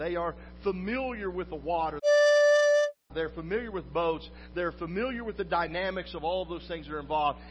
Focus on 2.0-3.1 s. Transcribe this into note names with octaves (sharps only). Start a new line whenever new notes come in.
D5